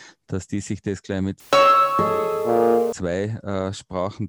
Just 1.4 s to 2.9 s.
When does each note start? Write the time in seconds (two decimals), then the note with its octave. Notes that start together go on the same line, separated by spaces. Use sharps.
1.53 C#5 E6
1.99 G#4 A4 D#5
2.46 A#2